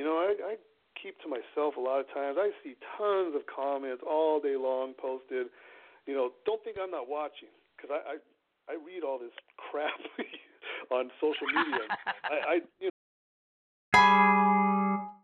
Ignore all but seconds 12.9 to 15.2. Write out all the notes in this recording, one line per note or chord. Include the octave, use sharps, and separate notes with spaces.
G3 G#4 G#5 B5